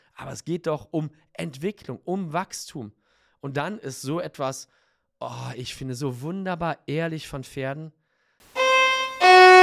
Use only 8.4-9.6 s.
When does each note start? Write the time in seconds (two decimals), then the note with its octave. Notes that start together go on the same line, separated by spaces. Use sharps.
8.56 C5
9.21 F#4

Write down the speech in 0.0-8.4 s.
aber es geht doch um Entwicklung, um Wachstum. Und dann ist so etwas, oh, ich finde so wunderbar ehrlich von Pferden,